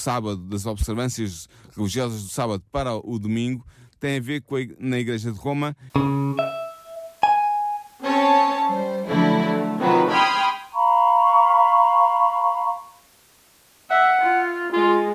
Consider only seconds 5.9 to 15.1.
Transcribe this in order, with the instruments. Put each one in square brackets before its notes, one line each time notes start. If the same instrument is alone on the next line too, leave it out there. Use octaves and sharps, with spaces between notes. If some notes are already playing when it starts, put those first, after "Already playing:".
[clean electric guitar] C#3
E5
G#5
[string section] C4 C#4 C#5 A5
G3 C5
D3 F3 F#3 A3 E4
A3
C3 D#3 F3 F#3 C4 B4
G5 B5 C6 D#6 F6 G#6
[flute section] F5 A#5 B5 C#6
[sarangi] E5 [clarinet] F#5
[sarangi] F4
[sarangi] G#3 [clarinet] F4